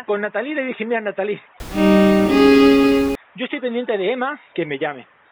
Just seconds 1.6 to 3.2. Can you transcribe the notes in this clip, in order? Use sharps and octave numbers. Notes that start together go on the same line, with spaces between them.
G3 D#4
C#4 G#4